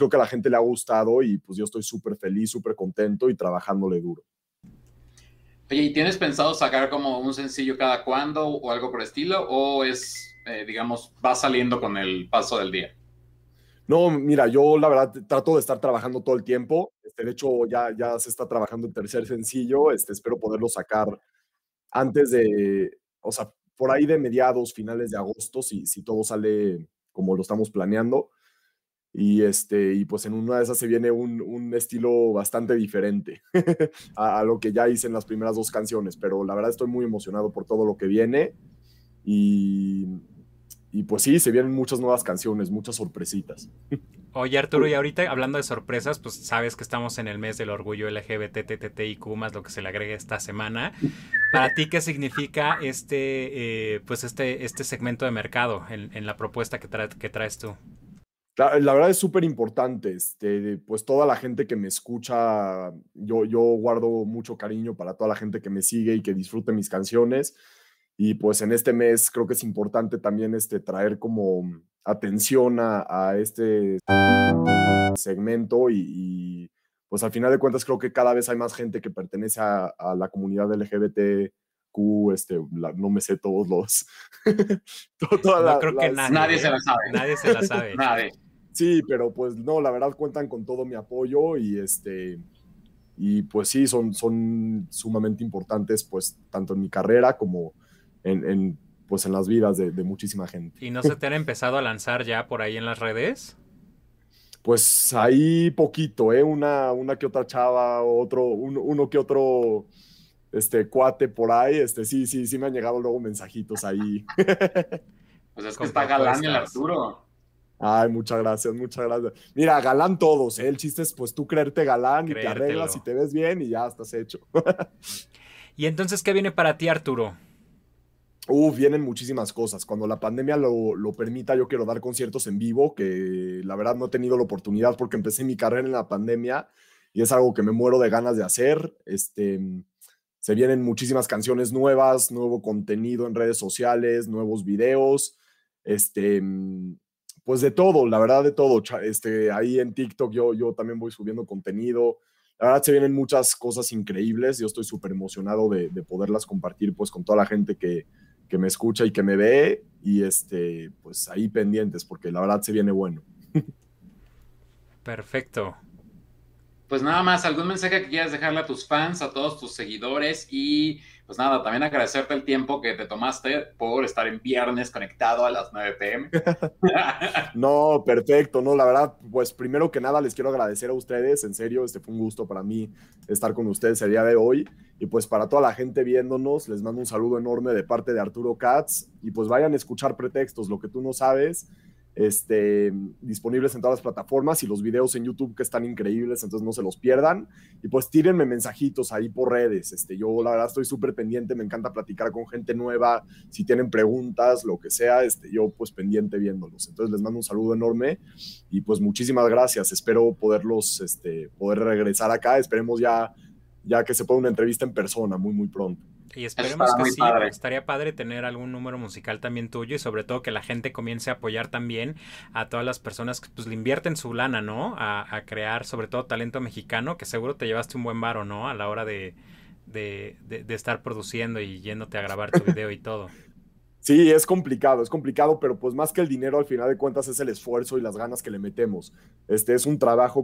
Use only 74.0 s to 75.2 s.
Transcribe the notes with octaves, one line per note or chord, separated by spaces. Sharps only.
G2 G5
B3
E3
G2 F#5
G2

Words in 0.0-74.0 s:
creo que a la gente le ha gustado y pues yo estoy súper feliz, súper contento y trabajándole duro. Oye, ¿y tienes pensado sacar como un sencillo cada cuándo o algo por estilo? ¿O es, eh, digamos, va saliendo con el paso del día? No, mira, yo la verdad trato de estar trabajando todo el tiempo. Este, de hecho, ya, ya se está trabajando el tercer sencillo. Este, espero poderlo sacar antes de, o sea, por ahí de mediados, finales de agosto, si, si todo sale como lo estamos planeando. Y, este, y pues en una de esas se viene un, un estilo bastante diferente a, lo que ya hice en las primeras dos canciones, pero la verdad estoy muy emocionado por todo lo que viene y, y pues sí, se vienen muchas nuevas canciones, muchas sorpresitas. Oye Arturo, y ahorita hablando de sorpresas, pues sabes que estamos en el mes del orgullo LGBTTTIQ más lo que se le agregue esta semana. Para ti, ¿qué significa este, eh, pues este, este segmento de mercado en, la propuesta que, que traes tú? La, verdad es súper importante, este, pues toda la gente que me escucha, yo, yo guardo mucho cariño para toda la gente que me sigue y que disfrute mis canciones. Y pues en este mes creo que es importante también este, traer como atención a, este